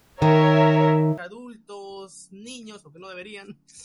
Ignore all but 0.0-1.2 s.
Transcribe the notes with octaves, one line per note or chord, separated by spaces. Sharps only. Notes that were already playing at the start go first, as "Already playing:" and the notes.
D#3 A#4 C#5 E5